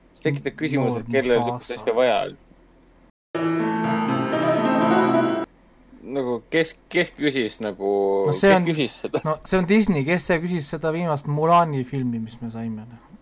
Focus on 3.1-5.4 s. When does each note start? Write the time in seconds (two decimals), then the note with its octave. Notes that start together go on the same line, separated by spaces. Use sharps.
3.35 E3
3.59 A3
3.84 C2
4.08 C3
4.32 E3 D#4
4.42 E4
4.48 D#4
4.57 A3
4.65 C4
4.74 D#4
4.81 C2 E4
4.91 F#4
4.98 E4
5.06 C3
5.14 E4